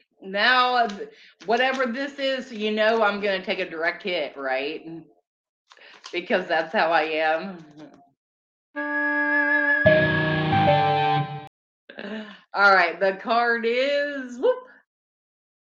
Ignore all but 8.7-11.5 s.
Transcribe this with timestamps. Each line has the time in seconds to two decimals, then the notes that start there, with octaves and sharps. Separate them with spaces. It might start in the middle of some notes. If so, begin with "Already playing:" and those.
8.77 D4 G#6
9.86 D#3 F#3 D#5
10.52 G#2 D#3 G5
10.67 D3 A4 D5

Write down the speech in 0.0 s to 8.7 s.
Now, uh, whatever this is, you know I'm going to take a direct hit, right? because that's how I am.